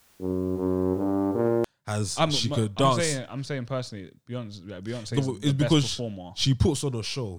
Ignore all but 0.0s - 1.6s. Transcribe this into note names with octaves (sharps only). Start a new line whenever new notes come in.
F#2
F#2
G2
A#2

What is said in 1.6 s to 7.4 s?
has I'm, she I'm could dance. saying, I'm saying personally, Beyonce, yeah, Beyonce No, is the it's best because performer. she puts on a show.